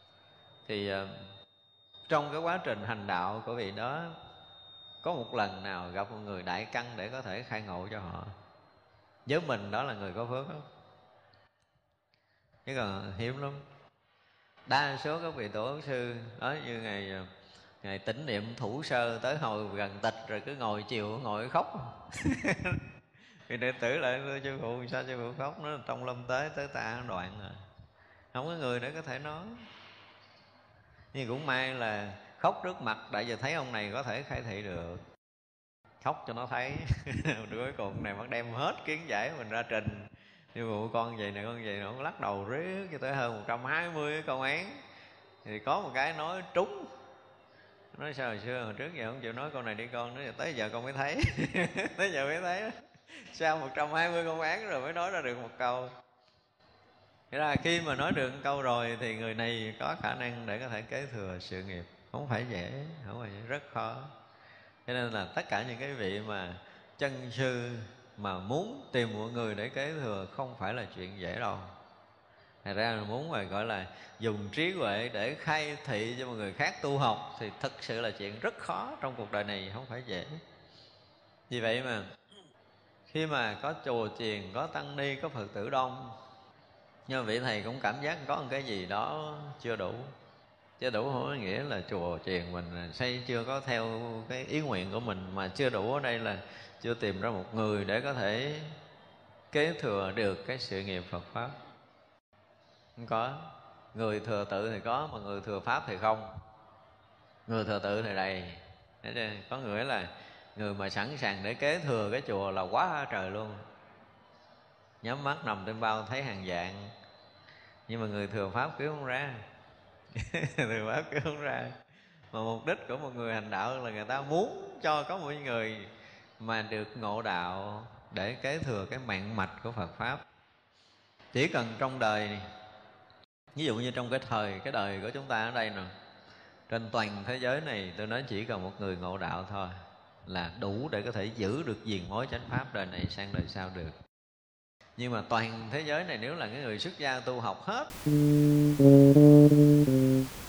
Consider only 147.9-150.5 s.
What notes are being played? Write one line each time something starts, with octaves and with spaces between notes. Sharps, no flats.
D3
C#3
D3
D3
C3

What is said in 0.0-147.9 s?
Thì ờ, trong cái quá trình hành đạo của vị đó có một lần nào gặp một người đại căn để có thể khai ngộ cho họ? Với mình đó là người có phước đó. chứ còn hiếm lắm. Đa số các vị tổ sư đó như ngày ờ, ngày tỉnh niệm thủ sơ tới hồi gần tịch rồi cứ ngồi chiều ngồi khóc. thì đệ tử lại sư phụ, sao sư phụ khóc? Nó trong lâm tế tới ta đoạn rồi. Không có người để có thể nói. Nhưng cũng may là khóc trước mặt đại giờ thấy ông này có thể khai thị được. Khóc cho nó thấy. Cuối cùng này bắt đem hết kiến giải mình ra trình. Như vụ con vậy nè, con vậy nó lắc đầu riết cho tới hơn 120 cái câu án thì có một cái nói trúng. Nói, sao hồi xưa, hồi trước giờ không chịu nói câu này đi con nữa tới giờ con mới thấy. Tới giờ mới thấy sau 120 câu án rồi mới nói ra được một câu? Thế ra khi mà nói được một câu rồi thì người này có khả năng để có thể kế thừa sự nghiệp. Không phải dễ, không phải dễ, rất khó. Cho nên là tất cả những cái vị mà chân sư mà muốn tìm một người để kế thừa không phải là chuyện dễ đâu. Thật ra là muốn mà gọi là dùng trí huệ để khai thị cho một người khác tu học Thì thực sự là chuyện rất khó trong cuộc đời này không phải dễ. Vì vậy mà khi mà có chùa chiền, có tăng ni, có Phật tử đông Nhưng mà vị thầy cũng cảm giác có một cái gì đó chưa đủ. Chưa đủ không có nghĩa là chùa chiền mình xây chưa có theo cái ý nguyện của mình Mà chưa đủ ở đây là chưa tìm ra một người để có thể kế thừa được cái sự nghiệp Phật Pháp. Không có. Người thừa tự thì có mà người thừa pháp thì không. Người thừa tự thì đầy. Có người là người mà sẵn sàng để kế thừa cái chùa là quá trời luôn. Nhắm mắt nằm trên bao thấy hàng dạng. Nhưng mà người thừa pháp cứu không ra. Thừa pháp cứu không ra. Mà mục đích của một người hành đạo là người ta muốn cho có một người mà được ngộ đạo để kế thừa cái mạng mạch của Phật pháp. Chỉ cần trong đời, ví dụ như trong cái thời, cái đời của chúng ta ở đây nè, trên toàn thế giới này, tôi nói chỉ cần một người ngộ đạo thôi là đủ để có thể giữ được diền mối chánh pháp đời này sang đời sau được. Nhưng mà toàn thế giới này nếu là cái người xuất gia tu học hết